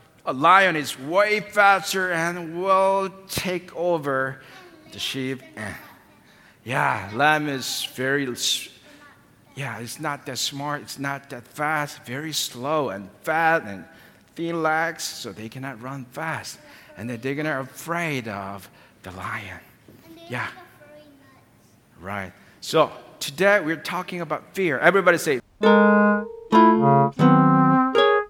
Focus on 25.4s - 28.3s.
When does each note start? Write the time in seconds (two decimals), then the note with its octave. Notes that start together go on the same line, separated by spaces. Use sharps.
25.63 G#3 A4 A#4
26.52 A3 E4 F4
26.78 C#3
27.19 D#3 F#3 B3 C4
27.95 G#4 A#4 C#5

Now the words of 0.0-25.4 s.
a lion is way faster and will take over the sheep. And yeah, lamb is very, yeah, it's not that smart, it's not that fast, very slow and fat and thin legs, so they cannot run fast. And then they're gonna afraid of the lion. And they Yeah. nuts. Right. So today we're talking about fear. Everybody say